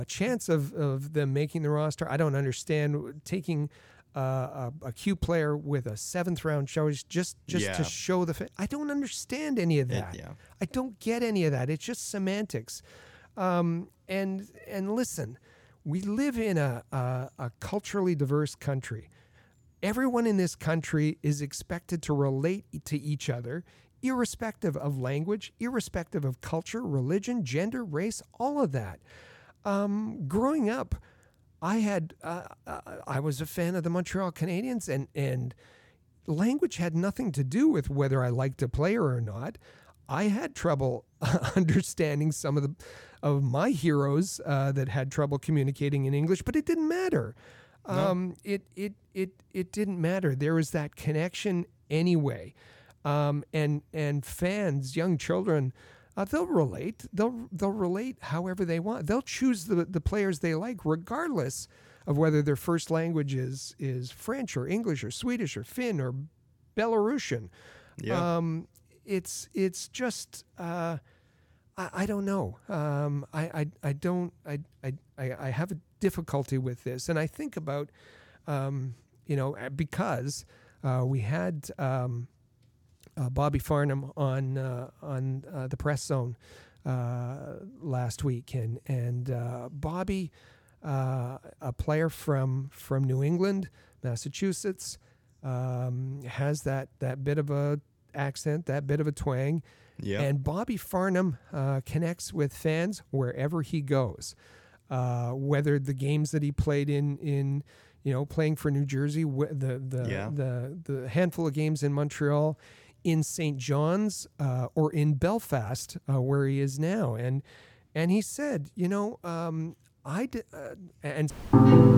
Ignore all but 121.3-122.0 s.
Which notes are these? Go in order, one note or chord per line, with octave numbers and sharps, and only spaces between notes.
A2 C3
C3 E3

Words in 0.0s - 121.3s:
chance of, of them making the roster. I don't understand taking uh, a, a Q player with a seventh round choice just just Yeah. to show the. Fa- I don't understand any of that. yeah. I don't get any of that. It's just semantics. Um, and and listen, we live in a, a, a culturally diverse country. Everyone in this country is expected to relate to each other, irrespective of language, irrespective of culture, religion, gender, race, all of that. Um, growing up, I had uh, uh, I was a fan of the Montreal Canadiens, and and language had nothing to do with whether I liked a player or not. I had trouble understanding some of the of my heroes uh, that had trouble communicating in English, but it didn't matter. Um, it it it it didn't matter. There was that connection anyway, um, and and fans, young children, uh, they'll relate. They'll they'll relate however they want. They'll choose the the players they like, regardless of whether their first language is is French or English or Swedish or Finn or Belarusian. Yeah. Um, it's it's just uh, I, I don't know. Um, I, I I don't I, I I have a difficulty with this, and I think about um, you know because uh, we had um, uh, Bobby Farnham on uh, on uh, the press zone uh, last week, and and uh, Bobby, uh, a player from from New England, Massachusetts, um, has that that bit of a accent, that bit of a twang, Yeah. and Bobby Farnham uh, connects with fans wherever he goes. Uh, whether the games that he played in in you know playing for New Jersey, the the Yeah. the the handful of games in Montreal, in St. John's, uh, or in Belfast, uh, where he is now, and and he said, you know, um, I d- uh, and